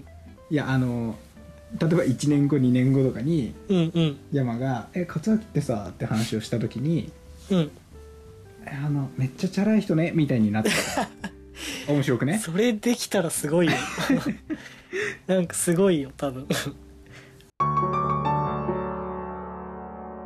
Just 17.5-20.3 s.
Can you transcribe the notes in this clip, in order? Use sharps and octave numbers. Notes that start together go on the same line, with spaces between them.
D2 C#6
C#6
F#3
D6
D2
C#6
D3 A5
D2
F#3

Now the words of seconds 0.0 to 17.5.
ーいやあの 例えば1年後2年後とかにうんうん。山が「え勝明ってさ」って話をした時にうん「えあのめっちゃチャラい人ね」みたいになってた。面白くね。それできたらすごいよなんかすごいよ多分。